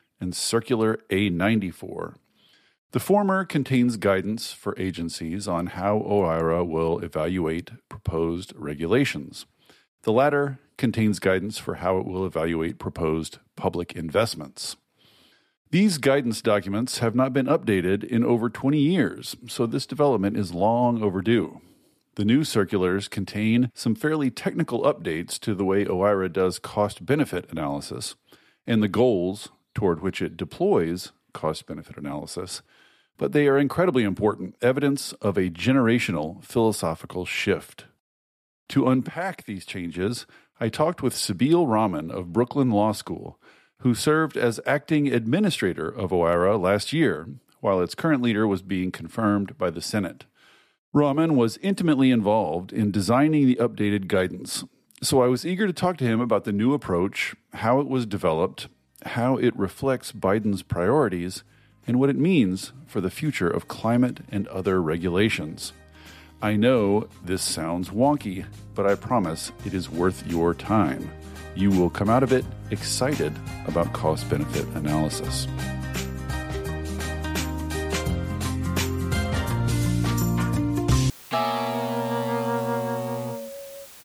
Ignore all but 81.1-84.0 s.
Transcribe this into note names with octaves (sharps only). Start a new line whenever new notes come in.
B2 A#3 C#5 E5 G#5 D6